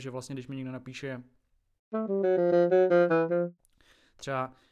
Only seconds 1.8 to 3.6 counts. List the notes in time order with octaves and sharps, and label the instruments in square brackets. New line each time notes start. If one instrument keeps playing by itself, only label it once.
[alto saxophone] A3
G3
F#3
F3
F3
F#3
F3
E3
F3